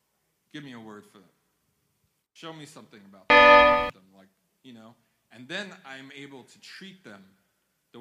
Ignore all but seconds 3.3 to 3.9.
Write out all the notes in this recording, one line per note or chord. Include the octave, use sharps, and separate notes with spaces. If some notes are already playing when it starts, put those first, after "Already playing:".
Already playing: B3 D4